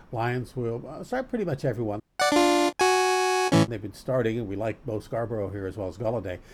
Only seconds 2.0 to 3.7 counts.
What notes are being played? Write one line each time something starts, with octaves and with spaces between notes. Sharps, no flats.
D5 F#5
D4 F4
F#4 G#5
A2 E3 C#4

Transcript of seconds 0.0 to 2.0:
Lions will uh, start pretty much everyone.